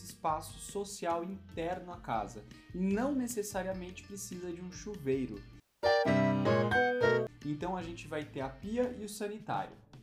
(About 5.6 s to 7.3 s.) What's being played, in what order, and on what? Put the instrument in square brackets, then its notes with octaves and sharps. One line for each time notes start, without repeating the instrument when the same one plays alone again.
[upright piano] A#4 G5 [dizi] D5
[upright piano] G2 C3 G3 [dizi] E5
[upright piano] A#2 G#3 [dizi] C#5
[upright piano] B3 G6 [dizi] F#5
[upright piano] B2 A3 [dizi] A#4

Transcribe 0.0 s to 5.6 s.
espaço social interno à casa. E não necessariamente precisa de um chuveiro.